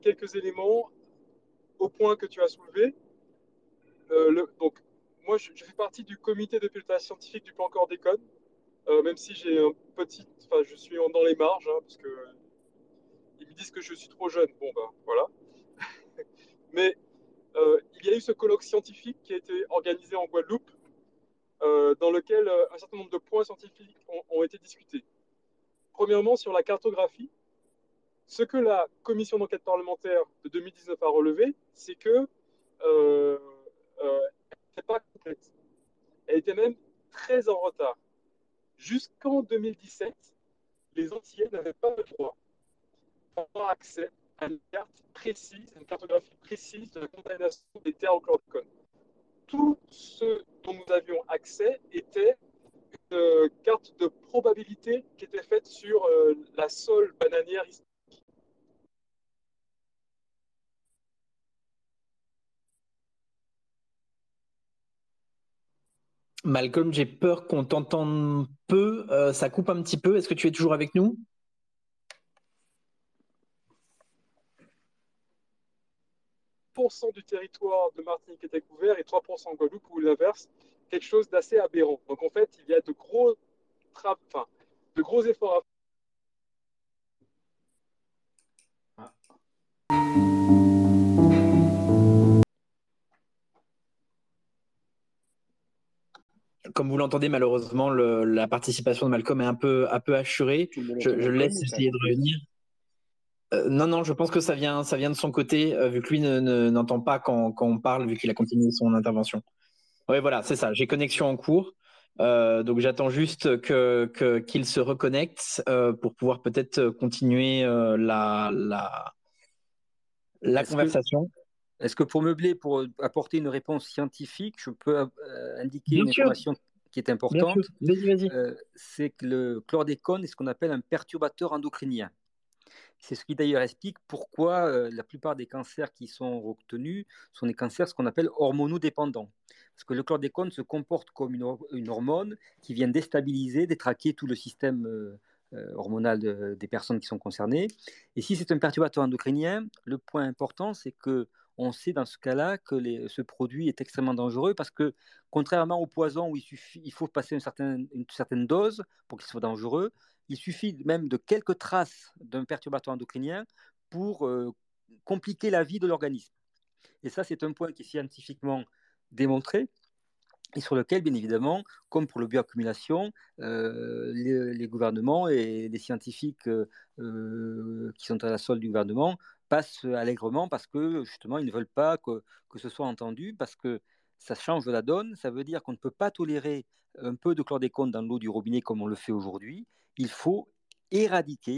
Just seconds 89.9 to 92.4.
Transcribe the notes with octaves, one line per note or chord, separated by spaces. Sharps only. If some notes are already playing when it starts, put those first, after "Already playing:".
Already playing: D3 A#5
G2
G2
G2
E3
E3
A2
A2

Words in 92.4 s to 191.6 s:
Comme vous l'entendez, malheureusement, la participation de Malcolm est un peu, un peu assurée. Je, laisse essayer de revenir. Euh, non, non, je pense que ça vient, ça vient de son côté, euh, vu que lui n'entend pas quand, quand, on parle, vu qu'il a continué son intervention. Oui, voilà, c'est ça. J'ai connexion en cours. Euh, donc j'attends juste que qu'il se reconnecte pour pouvoir peut-être continuer la la, la conversation. Est-ce que pour meubler, pour apporter une réponse scientifique, je peux euh, indiquer une information qui est importante? Euh, C'est que le chlordécone est ce qu'on appelle un perturbateur endocrinien. C'est ce qui d'ailleurs explique pourquoi euh, la plupart des cancers qui sont retenus sont des cancers ce qu'on appelle hormonodépendants. Parce que le chlordécone se comporte comme une, hormone qui vient déstabiliser, détraquer tout le système hormonal des personnes qui sont concernées. Et si c'est un perturbateur endocrinien, le point important, c'est que on sait dans ce cas-là que ce produit est extrêmement dangereux parce que, contrairement au poison où il, faut passer une certaine, une certaine dose pour qu'il soit dangereux, il suffit même de quelques traces d'un perturbateur endocrinien pour euh, compliquer la vie de l'organisme. Et ça, c'est un point qui est scientifiquement démontré et sur lequel, bien évidemment, comme pour le bioaccumulation, euh, les, gouvernements et les scientifiques euh, qui sont à la solde du gouvernement passent allègrement parce que justement, ils ne veulent pas que, que ce soit entendu, parce que ça change la donne. Ça veut dire qu'on ne peut pas tolérer un peu de chlordécone dans l'eau du robinet comme on le fait aujourd'hui. Il faut éradiquer,